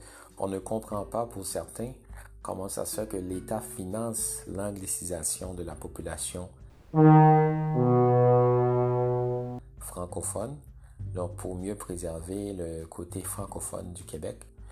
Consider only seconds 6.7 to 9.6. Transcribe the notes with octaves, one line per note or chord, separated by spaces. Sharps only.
D#3
B2